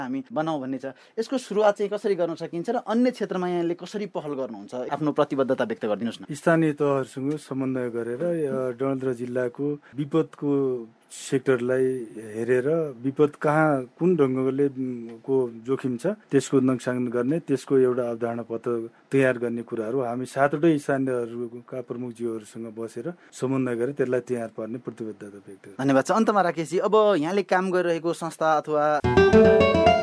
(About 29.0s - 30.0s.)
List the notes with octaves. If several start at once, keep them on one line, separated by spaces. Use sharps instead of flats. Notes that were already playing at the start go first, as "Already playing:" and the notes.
B2
G4
A3
G3
C#5
E4
F5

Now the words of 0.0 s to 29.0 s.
हामी बनाऊ भन्ने छ। यसको सुरुवात चाहिँ कसरी गर्न सकिन्छ र अन्य क्षेत्रमा यहाँले कसरी पहल गर्नुहुन्छ? आफ्नो प्रतिबद्धता व्यक्त गरिदिनुहोस् न। स्थानीय तहहरूसँग समन्वय गरेर डलन्द्र जिल्लाको विपदको सेक्टरलाई हेरेर विपद कहाँ कुन ढङ्गले को जोखिम छ त्यसको नोक्सान गर्ने त्यसको एउटा अवधारणा पत्र तयार गर्ने कुराहरू हामी सातवटै स्थानीयहरूका प्रमुखज्यूहरूसँग बसेर समन्वय गरेर त्यसलाई तयार पार्ने प्रतिबद्धता व्यक्त धन्यवाद छ। अन्तमा राकेशजी अब यहाँले काम गरिरहेको संस्था अथवा